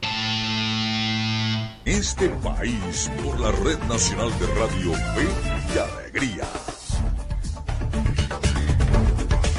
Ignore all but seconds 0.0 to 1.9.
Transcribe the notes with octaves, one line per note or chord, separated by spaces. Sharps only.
A2 A5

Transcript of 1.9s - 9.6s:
este país por la Red Nacional de Radio Fe y Alegría.